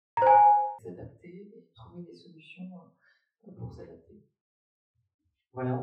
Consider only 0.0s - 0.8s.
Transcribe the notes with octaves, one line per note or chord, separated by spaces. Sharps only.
C5 G#5 A#5